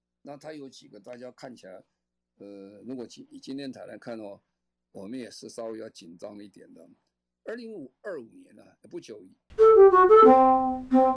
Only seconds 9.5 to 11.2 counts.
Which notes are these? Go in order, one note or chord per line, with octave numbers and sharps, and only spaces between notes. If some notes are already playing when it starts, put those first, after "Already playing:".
A4
G4
F#4
A4
C4
C4